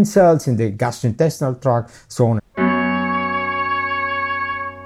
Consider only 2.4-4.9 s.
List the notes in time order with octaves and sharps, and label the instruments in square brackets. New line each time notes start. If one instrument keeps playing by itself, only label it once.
[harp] F#2 B3 [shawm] C#5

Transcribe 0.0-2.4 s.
cells, in the gastrointestinal tract, so on